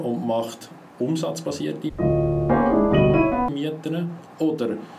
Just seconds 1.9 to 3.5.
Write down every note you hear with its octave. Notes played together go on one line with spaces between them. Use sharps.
D1 F4 D#5
A#3 B3 C#4 G4 C5 G#5
G#3 D4 E4 G#4
D1 G2 B2 D#5 D#7 F#7
E4 C#5 D#7
B3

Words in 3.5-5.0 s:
Mieten oder